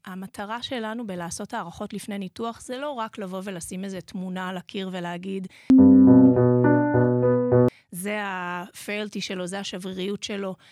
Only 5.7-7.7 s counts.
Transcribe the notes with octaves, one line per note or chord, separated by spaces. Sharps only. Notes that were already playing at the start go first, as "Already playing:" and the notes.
Already playing: C4
G2
B2
B2
D4
B2
B3
B2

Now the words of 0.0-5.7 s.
המטרה שלנו בלעשות הערכות לפני ניתוח זה לא רק לבוא ולשים איזה תמונה על הקיר ולהגיד,